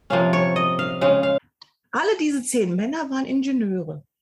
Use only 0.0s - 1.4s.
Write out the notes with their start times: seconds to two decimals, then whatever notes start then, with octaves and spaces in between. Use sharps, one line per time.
0.10 C3 F3 A#3 C#4 F5
0.33 C#5
0.56 D#5
0.79 F5
1.01 C#3 G#3 C#4 F5
1.23 F5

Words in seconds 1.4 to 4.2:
Alle diese zehn Männer waren Ingenieure.